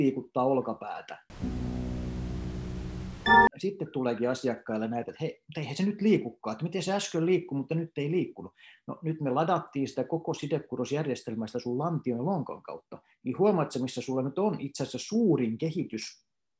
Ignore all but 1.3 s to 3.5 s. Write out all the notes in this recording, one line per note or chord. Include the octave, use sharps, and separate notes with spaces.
F1 B1 B3
D1 A3 A#3 G4 A#4 A6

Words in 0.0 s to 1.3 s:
liikuttaa olkapäätä.